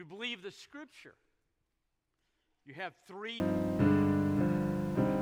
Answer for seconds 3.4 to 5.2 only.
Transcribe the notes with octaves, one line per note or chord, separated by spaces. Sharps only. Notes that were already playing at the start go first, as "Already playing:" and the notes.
Already playing: G2 F3 C4 D#4
G2 D3 G#3 D4
G2 D3 F3
D3 G3 C4 D#4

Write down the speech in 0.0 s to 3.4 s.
believe the Scripture, you have three